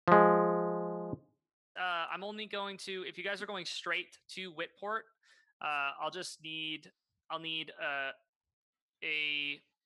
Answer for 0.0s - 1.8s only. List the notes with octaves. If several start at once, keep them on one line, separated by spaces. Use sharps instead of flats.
F3 G#3